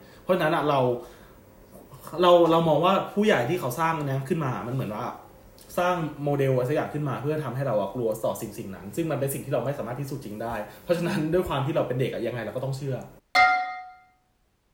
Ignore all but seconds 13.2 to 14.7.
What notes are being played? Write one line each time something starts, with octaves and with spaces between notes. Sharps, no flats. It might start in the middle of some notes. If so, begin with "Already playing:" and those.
F#5 D#6 F6 A#6 C7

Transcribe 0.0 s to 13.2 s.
เพราะฉะนั้นอะเราเราเรามองว่าผู้ใหญ่ที่เขาสร้างเนี้ยขึ้นมา มันเหมือนว่าสร้างโมเดลอะไรสักอย่างขึ้นมาเพื่อทำให้เราอะกลัวต่อสิ่งสิ่งนั้น ซึ่งมันเป็นสิ่งที่เราไม่สามารถพิสูจน์จริงได้ เพราะฉะนั้นด้วยความที่เราเป็นเด็กอะยังไงเราก็ต้องเชื่อ